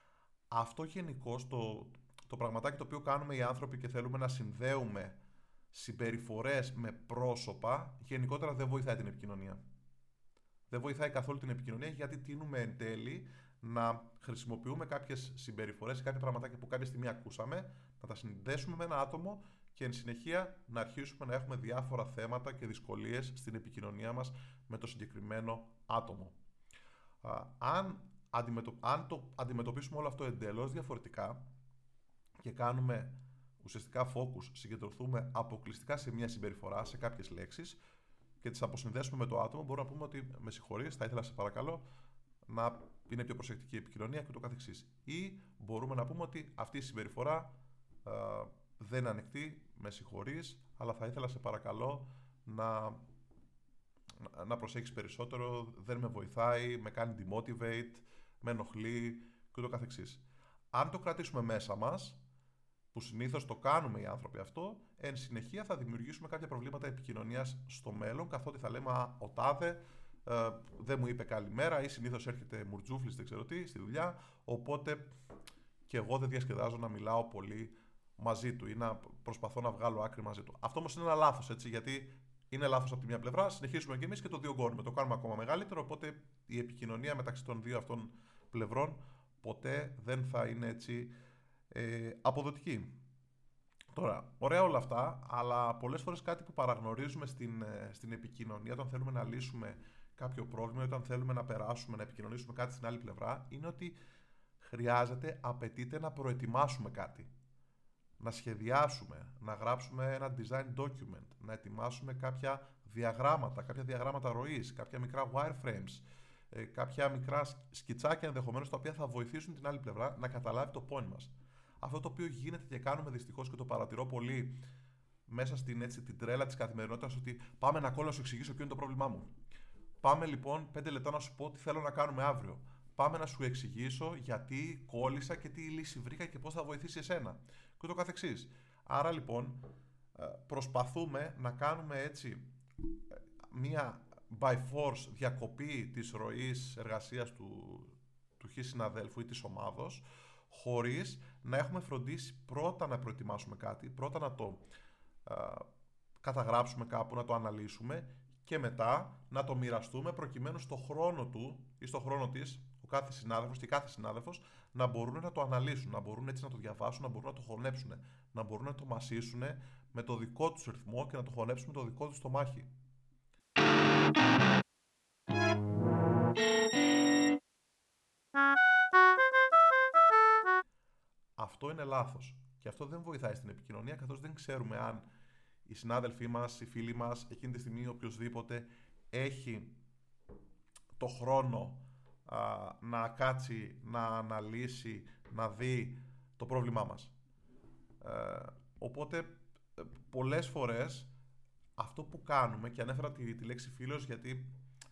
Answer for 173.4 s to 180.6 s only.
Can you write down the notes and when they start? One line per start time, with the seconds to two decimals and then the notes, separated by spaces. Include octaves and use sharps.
173.58 D3 A3 D#4 F4 G4 A4
174.16 A#2 C4 D#4
174.38 C3 F#3 G3 A3
175.29 B1 G#2 E4 F4 G#5
175.67 A#2 E3
176.37 A#3 A4 A#6
176.73 B3 D4
178.35 C#4
178.56 F#5
178.93 F#4
179.18 C5
179.33 C5
179.52 E5
179.71 C5
179.94 E5
180.11 A4
180.46 F#4